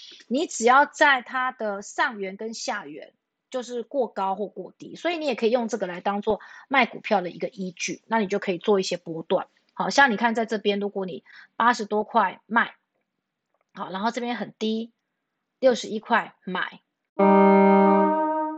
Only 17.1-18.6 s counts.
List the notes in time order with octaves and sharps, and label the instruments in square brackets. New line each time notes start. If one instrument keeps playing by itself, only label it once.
[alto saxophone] G3 [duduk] D#4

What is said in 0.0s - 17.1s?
你只要在它的上缘跟下缘。就是过高或过低，所以你也可以用这个来当做卖股票的一个依据，那你就可以做一些波段。好像你看在这边，如果你八十多块卖，好，然后这边很低，六十一块买，